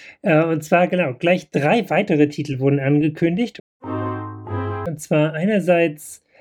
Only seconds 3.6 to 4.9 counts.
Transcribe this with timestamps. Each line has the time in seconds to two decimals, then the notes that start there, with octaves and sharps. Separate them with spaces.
3.83 G#2 C4 D#4 F#4 A4 C5
4.47 G2 C4 E4 G#4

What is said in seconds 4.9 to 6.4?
Und zwar einerseits